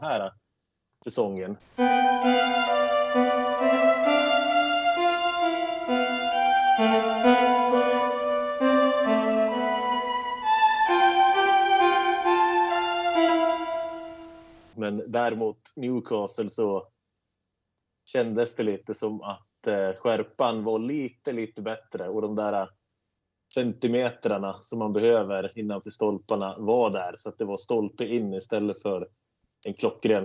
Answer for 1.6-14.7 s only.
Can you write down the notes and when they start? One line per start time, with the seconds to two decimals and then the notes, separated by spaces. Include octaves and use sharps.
1.78 B3 G5
2.24 B3 F5
2.69 D5
3.15 B3 D5
3.61 C4 E5
4.06 D4 F5
4.51 F5
4.97 F4
5.42 E4
5.88 B3 F5
6.34 G5
6.79 A3 F5
7.24 B3
7.70 B3 D5
8.16 D5
8.61 C4 D5
9.06 A3 E5
9.52 B3 B5
10.43 A5
10.88 F4 G5
11.34 G4 G5
11.80 F4
12.25 F4 A5
12.71 F5
13.16 E4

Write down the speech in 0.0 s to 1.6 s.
här säsongen.